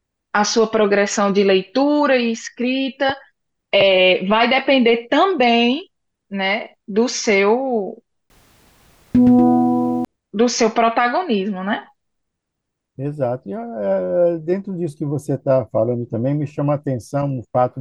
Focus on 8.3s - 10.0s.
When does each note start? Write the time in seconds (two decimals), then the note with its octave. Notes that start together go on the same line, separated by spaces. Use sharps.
9.15 B3
9.27 B3
9.39 E4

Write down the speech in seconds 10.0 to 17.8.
do seu protagonismo, né? Exato. E, é, dentro disso que você está falando também, me chama a atenção o fato